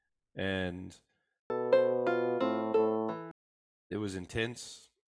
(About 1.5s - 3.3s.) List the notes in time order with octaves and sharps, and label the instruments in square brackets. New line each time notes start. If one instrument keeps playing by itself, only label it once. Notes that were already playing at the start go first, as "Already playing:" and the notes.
Already playing: [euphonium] B2 [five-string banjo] A4
[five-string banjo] C5
F4
[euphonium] A2 [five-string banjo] C4
[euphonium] A2 [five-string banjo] A4
[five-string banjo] E3